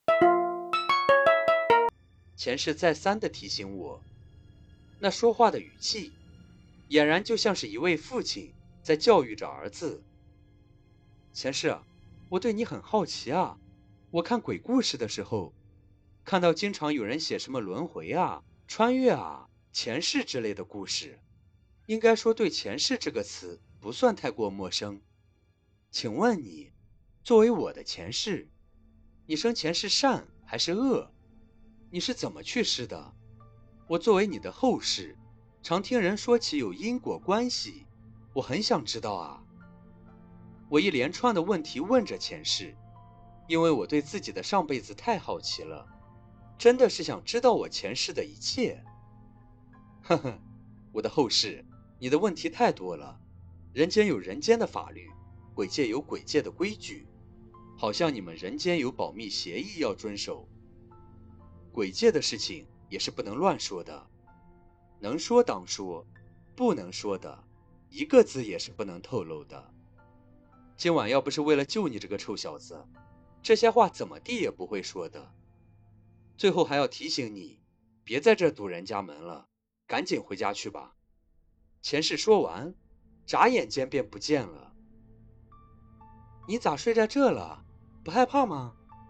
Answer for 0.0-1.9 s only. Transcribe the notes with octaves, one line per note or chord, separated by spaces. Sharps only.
E5
F4
E6
C#6
C#5
E5
E5
A#4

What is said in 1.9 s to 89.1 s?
前世再三的提醒我，那说话的语气，俨然就像是一位父亲在教育着儿子。前世，我对你很好奇啊！我看鬼故事的时候，看到经常有人写什么轮回啊、穿越啊、前世之类的故事，应该说对“前世”这个词不算太过陌生。请问你，作为我的前世，你生前是善还是恶？你是怎么去世的？我作为你的后世，常听人说起有因果关系，我很想知道啊。我一连串的问题问着前世，因为我对自己的上辈子太好奇了，真的是想知道我前世的一切。呵呵，我的后世，你的问题太多了，人间有人间的法律。鬼界有鬼界的规矩，好像你们人间有保密协议要遵守。鬼界的事情也是不能乱说的，能说当说，不能说的一个字也是不能透露的。今晚要不是为了救你这个臭小子，这些话怎么地也不会说的。最后还要提醒你，别在这堵人家门了，赶紧回家去吧。前世说完，眨眼间便不见了。你咋睡在这了？不害怕吗？